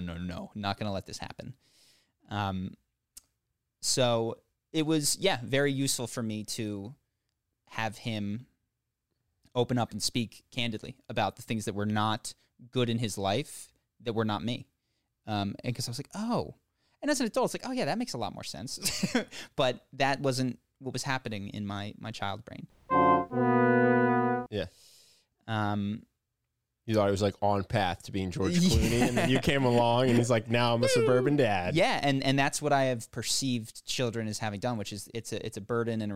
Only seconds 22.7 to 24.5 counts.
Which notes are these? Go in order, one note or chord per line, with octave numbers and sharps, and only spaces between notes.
F#2 D3 F4 C5
B2 A#3 B3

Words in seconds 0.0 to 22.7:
no, no, not going to let this happen. Um, so it was yeah very useful for me to have him open up and speak candidly about the things that were not good in his life that were not me. Um, and because I was like, oh, and as an adult, it's like, oh yeah, that makes a lot more sense. but that wasn't what was happening in my my child brain.